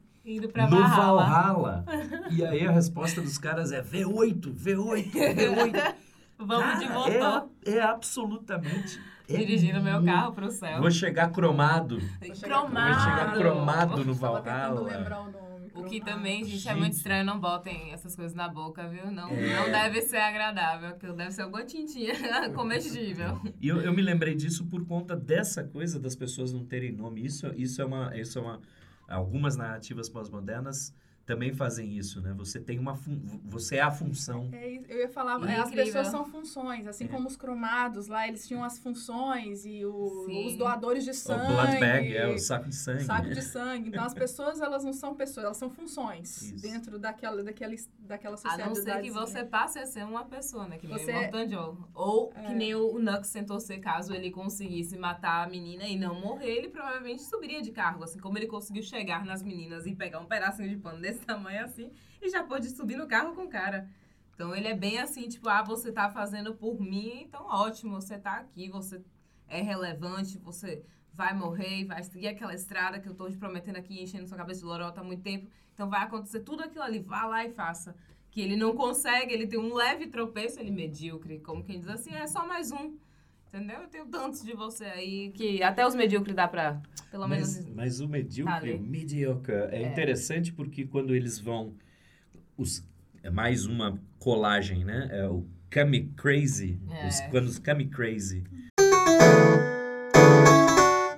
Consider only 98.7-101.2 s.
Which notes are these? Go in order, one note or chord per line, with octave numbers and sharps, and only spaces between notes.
G4
F#4
E4
D2 C#3 E3 B3 D4
D2 C#3 E3 B3 D4
C#4 E4
E4
D4 F#4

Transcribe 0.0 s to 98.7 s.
Indo pra no Valhalla. E aí a resposta dos caras é V8, V8, V8. Vamos Cara, de motor. É, é absolutamente. É Dirigindo meu carro pro céu. Vou chegar cromado. Cromado. Vou chegar cromado no Valhalla. lembrar o nome. O que também, gente, gente, é muito estranho. Não botem essas coisas na boca, viu? Não, é... não deve ser agradável. Aquilo deve ser alguma tintinha comestível. E eu, eu me lembrei disso por conta dessa coisa das pessoas não terem nome. Isso, isso é uma... Isso é uma algumas narrativas pós-modernas também fazem isso, né? Você tem uma fun... você é a função. É, eu ia falar, é, as pessoas são funções, assim é. como os cromados lá, eles tinham as funções e o, os doadores de sangue. O blood bag, é o saco de sangue. Saco de sangue. Então as pessoas, elas não são pessoas, elas são funções isso. dentro daquela, daquela, daquela sociedade. A não ser que você passe a ser uma pessoa, né? Que nem você... o Morton Joe. Ou é. que nem o, o Nux tentou ser, caso ele conseguisse matar a menina e não morrer, ele provavelmente subiria de cargo, assim como ele conseguiu chegar nas meninas e pegar um pedacinho de pano desse desse tamanho assim e já pode subir no carro com o cara. Então ele é bem assim, tipo, ah, você tá fazendo por mim, então ótimo, você tá aqui, você é relevante, você vai morrer vai seguir aquela estrada que eu tô te prometendo aqui, enchendo sua cabeça de lorota há muito tempo. Então vai acontecer tudo aquilo ali, vá lá e faça. Que ele não consegue, ele tem um leve tropeço, ele medíocre, como quem diz assim, é só mais um. Entendeu? Eu tenho tantos de você aí que até os medíocres dá pra, pelo mas, menos. Mas o medíocre, mediocre, é, é, interessante porque quando eles vão. Os, é mais uma colagem, né? É o Kami Crazy. É. Os, quando os Kami Crazy